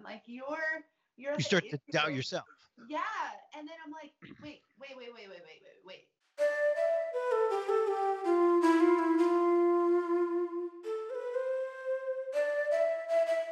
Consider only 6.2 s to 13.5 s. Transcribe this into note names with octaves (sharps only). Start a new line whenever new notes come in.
D5
E5
B4
A4
G4
A4
G4
F4
E4
F4
E4
F4
A4
C5
B4
C5
D5
E5
E5
E5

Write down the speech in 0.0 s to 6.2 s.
Like, you're, you're you start to doubt yourself. Yeah, and then I'm like, wait, wait, wait, wait, wait, wait, wait, wait.